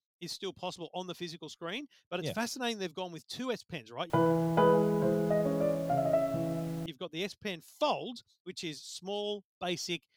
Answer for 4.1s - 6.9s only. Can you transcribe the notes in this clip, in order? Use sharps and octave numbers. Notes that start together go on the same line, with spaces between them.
E3 B4
G#3 B4
E3 C5
D#5
C#4
D5
C#3 F5
E5
D#5
E5
E3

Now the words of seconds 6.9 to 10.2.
You've got the S Pen Fold, which is small, basic.